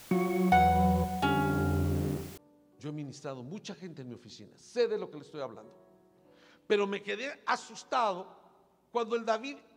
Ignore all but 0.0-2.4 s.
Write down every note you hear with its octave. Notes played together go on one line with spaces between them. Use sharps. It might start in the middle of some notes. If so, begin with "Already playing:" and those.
F#3 F4 F#4 C#6
E2 B4 F#5
F2 D3 G3 C#4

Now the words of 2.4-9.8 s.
yo he ministrado mucha gente en mi oficina, sé de lo que le estoy hablando, pero me quedé asustado cuando el David,